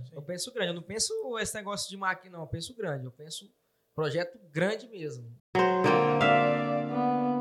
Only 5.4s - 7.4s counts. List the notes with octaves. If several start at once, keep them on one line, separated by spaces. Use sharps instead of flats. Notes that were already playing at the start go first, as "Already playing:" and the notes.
F#3 C5
D3 A#3 C4 F4
D5 E5 F5
B3